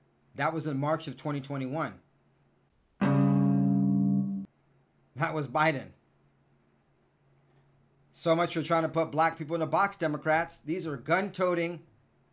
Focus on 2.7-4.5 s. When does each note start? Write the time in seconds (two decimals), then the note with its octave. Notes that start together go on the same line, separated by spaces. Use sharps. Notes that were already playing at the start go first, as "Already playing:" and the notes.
3.01 G2 A#2 C#3